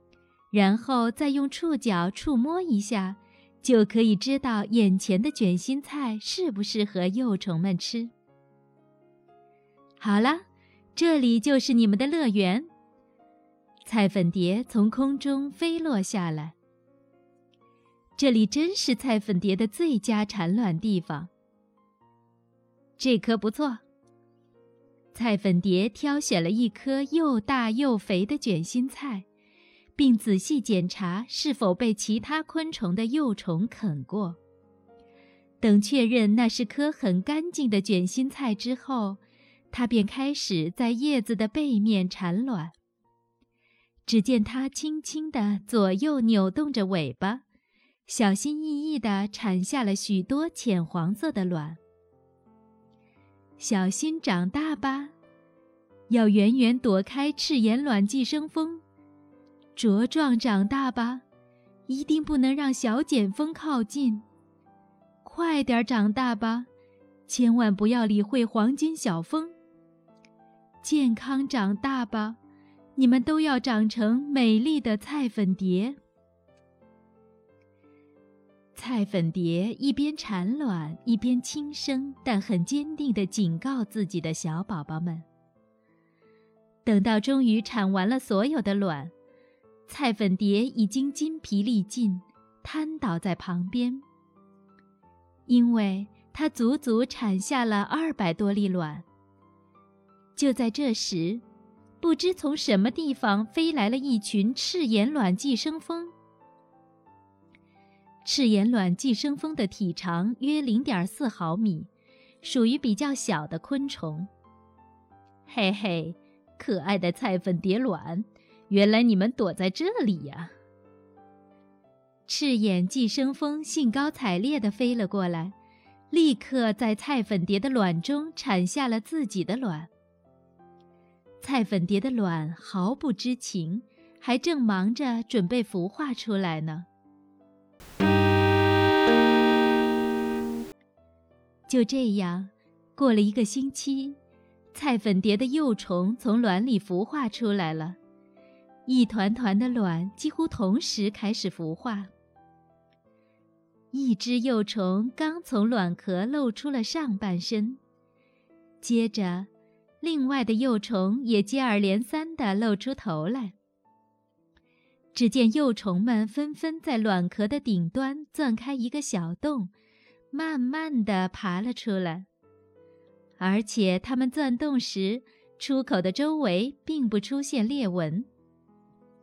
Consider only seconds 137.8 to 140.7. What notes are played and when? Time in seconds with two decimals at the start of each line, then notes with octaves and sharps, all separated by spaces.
138.00 G2 D#4 G4
139.07 A#3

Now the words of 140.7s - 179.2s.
就这样，过了一个星期，菜粉蝶的幼虫从卵里孵化出来了。一团团的卵几乎同时开始孵化。一只幼虫刚从卵壳露出了上半身，接着，另外的幼虫也接二连三地露出头来。只见幼虫们纷纷在卵壳的顶端钻开一个小洞，慢慢地爬了出来。而且，它们钻洞时，出口的周围并不出现裂纹。